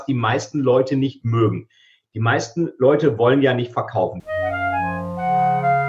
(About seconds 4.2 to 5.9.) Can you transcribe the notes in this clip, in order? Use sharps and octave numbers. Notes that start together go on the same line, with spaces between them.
F#2 D#5
F#5
F5
F3 G#5
C#3 F#5
F5